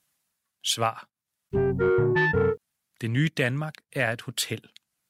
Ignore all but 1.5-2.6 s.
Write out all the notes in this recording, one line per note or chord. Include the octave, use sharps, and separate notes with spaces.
F#1 F#2 C3 G4
F#4 A#4
A#2 D3
D#3 A5
F#2 C3 A4 A#4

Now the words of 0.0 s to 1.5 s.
Svar.